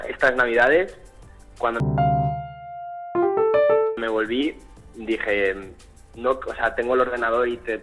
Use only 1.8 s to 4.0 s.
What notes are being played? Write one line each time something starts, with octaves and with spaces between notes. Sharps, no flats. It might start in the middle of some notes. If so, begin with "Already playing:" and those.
Already playing: D2 C3 G3
F5
F4
G4
A4
D5
A4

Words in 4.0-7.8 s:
me volví dije no o sea tengo el ordenador y, te-